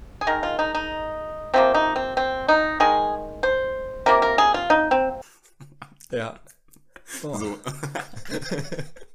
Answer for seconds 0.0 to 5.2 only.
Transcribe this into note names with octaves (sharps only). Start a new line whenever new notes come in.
G#4
D#3 G#3 A#4
F4
D#4
D#4
C3 F3 A#3 C4
D#4
C4
C4
D#4
D#3 G#3 G#4
C5
C3 F3 A#3 A#4
A#4
G#4
F4
D#4
C4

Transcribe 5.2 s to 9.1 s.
Ja. Oh. So.